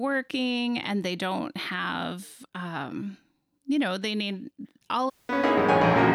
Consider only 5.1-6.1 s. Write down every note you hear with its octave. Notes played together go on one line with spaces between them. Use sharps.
B3 C#4
A#3 D#4 E4 G#4
E2 G#2 G3 G#3
A1 G2 F4 C#5 G#5
A#1 E2 A4 G#5
A1 C#3 F3 A#3 F#4 A#5